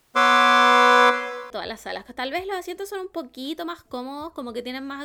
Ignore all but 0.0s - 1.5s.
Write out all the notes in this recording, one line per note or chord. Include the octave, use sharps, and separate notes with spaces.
B3 B4 C#5 C6 D6 E6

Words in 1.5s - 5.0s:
todas las salas. Tal vez los asientos son un poquito más cómodos, como que tienen más